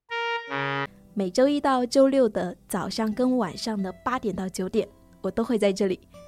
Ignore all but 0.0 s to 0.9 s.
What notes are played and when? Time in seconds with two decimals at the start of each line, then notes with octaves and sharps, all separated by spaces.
0.10 A#4
0.49 C#3